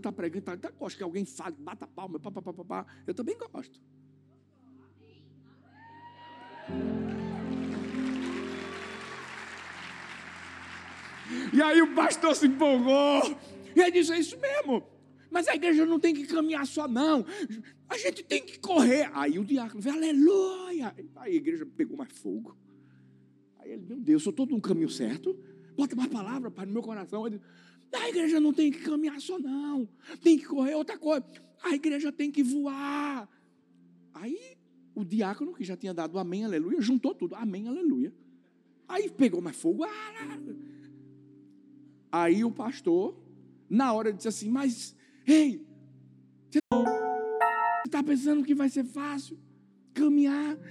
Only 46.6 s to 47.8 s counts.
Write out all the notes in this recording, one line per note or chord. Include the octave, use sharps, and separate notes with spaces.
A#3 C4 A#4 B4
A4 F#5
F5 A5 A#5 E6